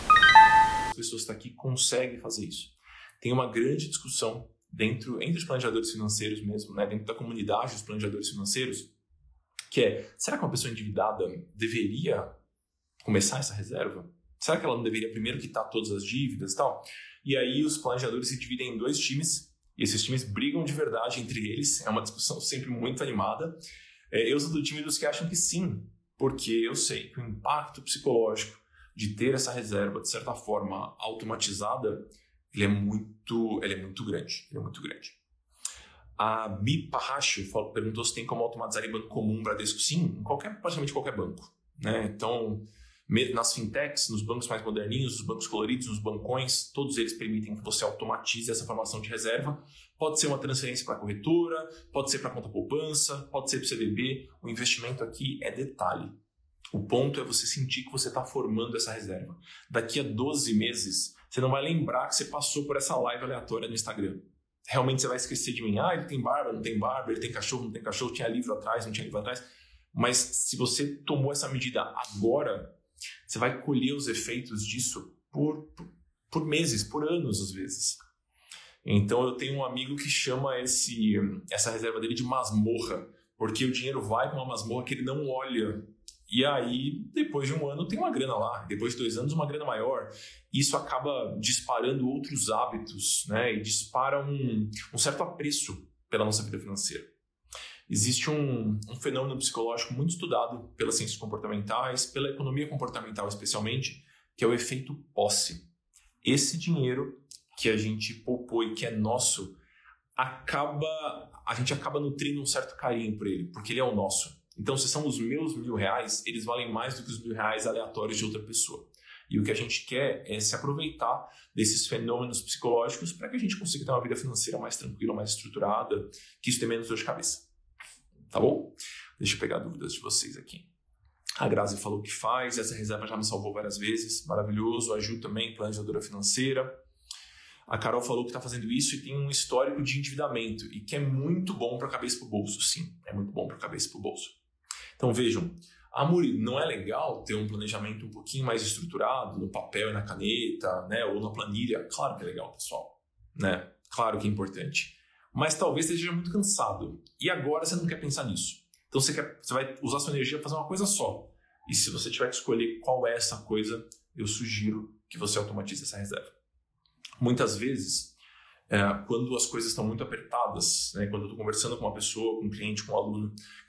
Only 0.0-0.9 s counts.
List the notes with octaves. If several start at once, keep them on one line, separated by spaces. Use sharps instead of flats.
D#6
A#6
G6
B6
A5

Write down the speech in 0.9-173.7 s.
pessoas que está aqui consegue fazer isso. Tem uma grande discussão dentro entre os planejadores financeiros mesmo, né, dentro da comunidade dos planejadores financeiros, que é: será que uma pessoa endividada deveria começar essa reserva? Será que ela não deveria primeiro quitar todas as dívidas e tal? E aí os planejadores se dividem em dois times, e esses times brigam de verdade entre eles, é uma discussão sempre muito animada. É, eu sou do time dos que acham que sim, porque eu sei que o impacto psicológico de ter essa reserva, de certa forma, automatizada, ele é muito, ele é muito grande. Ele é muito grande. A Bi Parracho perguntou se tem como automatizar em banco comum, Bradesco. Sim, em qualquer, praticamente qualquer banco. Né? Então, nas fintechs, nos bancos mais moderninhos, nos bancos coloridos, nos bancões, todos eles permitem que você automatize essa formação de reserva. Pode ser uma transferência para a corretora, pode ser para a conta poupança, pode ser para o CDB. O investimento aqui é detalhe. O ponto é você sentir que você está formando essa reserva. Daqui a 12 meses, você não vai lembrar que você passou por essa live aleatória no Instagram. Realmente você vai esquecer de mim. Ah, ele tem barba, não tem barba, ele tem cachorro, não tem cachorro, tinha livro atrás, não tinha livro atrás. Mas se você tomou essa medida agora, você vai colher os efeitos disso por, por, por meses, por anos às vezes. Então eu tenho um amigo que chama esse, essa reserva dele de masmorra, porque o dinheiro vai para uma masmorra que ele não olha. E aí, depois de um ano, tem uma grana lá. Depois de dois anos, uma grana maior. Isso acaba disparando outros hábitos, né? E dispara um, um certo apreço pela nossa vida financeira. Existe um, um, fenômeno psicológico muito estudado pelas ciências comportamentais, pela economia comportamental especialmente, que é o efeito posse. Esse dinheiro que a gente poupou e que é nosso, acaba a gente acaba nutrindo um certo carinho por ele, porque ele é o nosso. Então, se são os meus mil reais, eles valem mais do que os mil reais aleatórios de outra pessoa. E o que a gente quer é se aproveitar desses fenômenos psicológicos para que a gente consiga ter uma vida financeira mais tranquila, mais estruturada, que isso tenha menos dor de cabeça tá bom? Deixa eu pegar dúvidas de vocês aqui. A Grazi falou que faz, essa reserva já me salvou várias vezes, maravilhoso. A Ju também, planejadora financeira. A Carol falou que está fazendo isso e tem um histórico de endividamento e que é muito bom para a cabeça para o bolso. Sim, é muito bom para a cabeça para o bolso. Então vejam, Amuri, não é legal ter um planejamento um pouquinho mais estruturado no papel e na caneta, né, ou na planilha? Claro que é legal, pessoal, né? Claro que é importante mas talvez esteja muito cansado. E agora você não quer pensar nisso. Então você, quer, você vai usar sua energia para fazer uma coisa só. E se você tiver que escolher qual é essa coisa, eu sugiro que você automatize essa reserva. Muitas vezes, é, quando as coisas estão muito apertadas, né, quando eu estou conversando com uma pessoa, com um cliente, com um aluno que